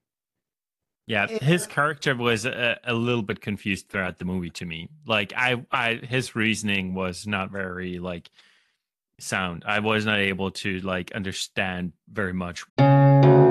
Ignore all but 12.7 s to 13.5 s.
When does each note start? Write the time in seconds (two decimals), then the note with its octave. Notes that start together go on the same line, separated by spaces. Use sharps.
12.78 C#3
13.23 D2